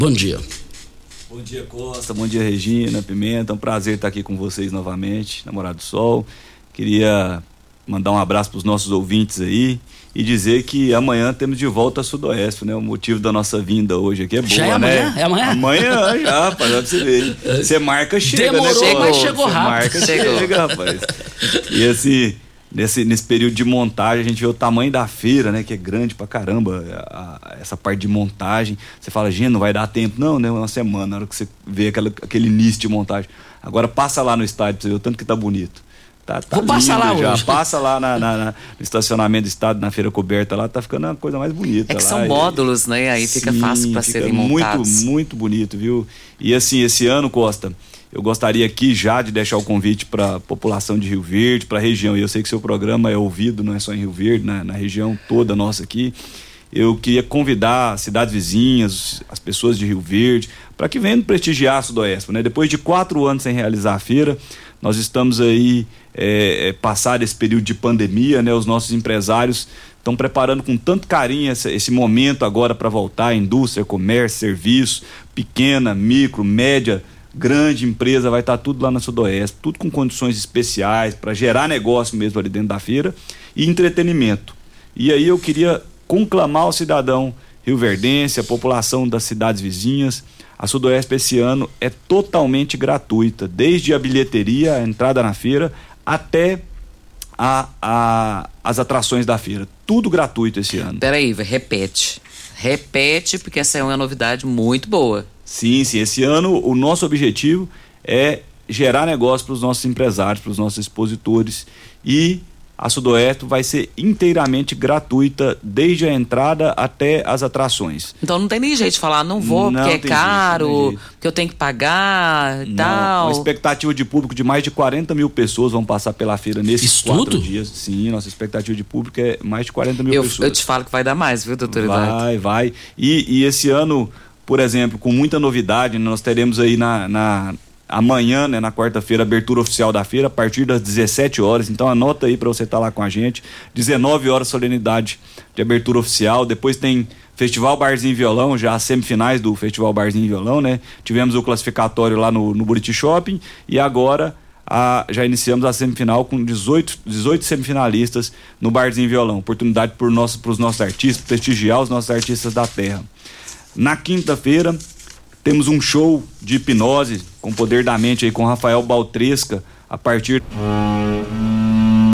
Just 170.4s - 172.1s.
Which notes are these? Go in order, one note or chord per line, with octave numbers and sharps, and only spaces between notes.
G#2 G#3
A2 A3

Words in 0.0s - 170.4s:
Bom dia. Bom dia, Costa. Bom dia, Regina, Pimenta. É um prazer estar aqui com vocês novamente, Namorado do Sol. Queria mandar um abraço para os nossos ouvintes aí e dizer que amanhã temos de volta a Sudoeste, né? O motivo da nossa vinda hoje aqui é boa, já é né? Amanhã? É amanhã? Amanhã já, rapaz, pra você ver. Você marca, chega, Demorou, né? mas chegou rápido. marca, chegou. chega, rapaz. E assim, nesse, nesse período de montagem, a gente vê o tamanho da feira, né? Que é grande pra caramba, a, a, essa parte de montagem. Você fala, gente, não vai dar tempo. Não, né? Uma semana, na hora que você vê aquela, aquele início de montagem. Agora passa lá no estádio pra você ver o tanto que tá bonito. Tá, tá Vou passar lá já. hoje. Passa lá na, na, na, no estacionamento do estado, na feira coberta lá, tá ficando uma coisa mais bonita. É que lá. são E- módulos, né? Aí fica Sim, fácil para fica serem muito, montados. muito bonito, viu? E assim, esse ano, Costa, eu gostaria aqui já de deixar o convite para a população de Rio Verde, para a região. E eu sei que seu programa é ouvido, não é só em Rio Verde, na, na região toda nossa aqui. Eu queria convidar cidades vizinhas, as pessoas de Rio Verde, para que venham prestigiar a Sudoeste. Né? Depois de quatro anos sem realizar a feira, nós estamos aí é, é, passar esse período de pandemia, né? Os nossos empresários estão preparando com tanto carinho esse, esse momento agora para voltar, indústria, comércio, serviço, pequena, micro, média, grande empresa, vai estar tá tudo lá na Sudoeste, tudo com condições especiais para gerar negócio mesmo ali dentro da feira e entretenimento. E aí eu queria conclamar o cidadão rioverdense, a população das cidades vizinhas, a Sudoeste esse ano é totalmente gratuita, desde a bilheteria, a entrada na feira, até a, a, as atrações da feira. Tudo gratuito esse ano. Peraí, repete. Repete, porque essa é uma novidade muito boa. Sim, sim. Esse ano o nosso objetivo é gerar negócio para os nossos empresários, para os nossos expositores e a Sudoeste vai ser inteiramente gratuita, desde a entrada até as atrações. Então não tem nem jeito de falar, não vou não porque é caro, jeito, porque eu tenho que pagar e tal. Uma expectativa de público de mais de 40 mil pessoas vão passar pela feira nesses Isso quatro tudo? dias. Sim, nossa expectativa de público é mais de 40 mil eu, pessoas. Eu te falo que vai dar mais, viu, doutor Vai, vai. E, e esse ano, por exemplo, com muita novidade, nós teremos aí na, na amanhã, né, na quarta-feira, abertura oficial da feira, a partir das 17 horas. Então anota aí para você estar tá lá com a gente. 19 horas solenidade de abertura oficial. Depois tem Festival Barzinho Violão, já as semifinais do Festival Barzinho Violão, né? Tivemos o classificatório lá no, no Buriti Shopping e agora a, já iniciamos a semifinal com 18, 18 semifinalistas no Barzinho Violão. Oportunidade para os nossos artistas, prestigiar os nossos artistas da terra. Na quinta-feira, temos um show de hipnose com poder da mente aí com Rafael Baltresca a partir